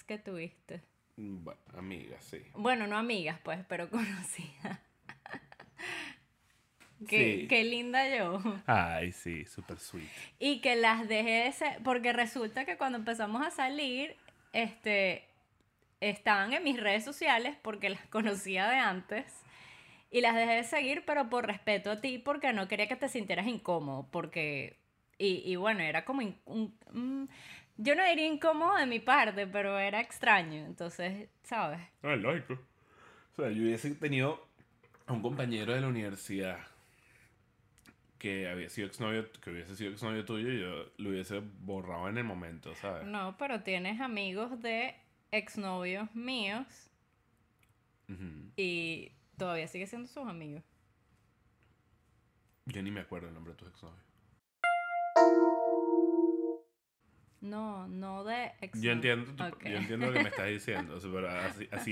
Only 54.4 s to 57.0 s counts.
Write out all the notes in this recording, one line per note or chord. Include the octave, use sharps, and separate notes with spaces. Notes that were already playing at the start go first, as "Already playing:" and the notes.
F5
E4 F4 A#4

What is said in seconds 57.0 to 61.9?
No, no de ex. Yo entiendo, tu- yo entiendo lo que me estás diciendo, o sea, pero así, así